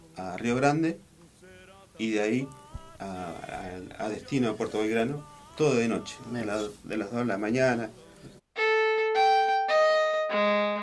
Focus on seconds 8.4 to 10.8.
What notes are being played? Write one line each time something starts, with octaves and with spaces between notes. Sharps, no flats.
A4
G5
D#5
G#3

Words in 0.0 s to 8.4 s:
a Río Grande y de ahí a, a- a destino a Puerto Belgrano, todo de noche, de, la- de las 2 de la mañana,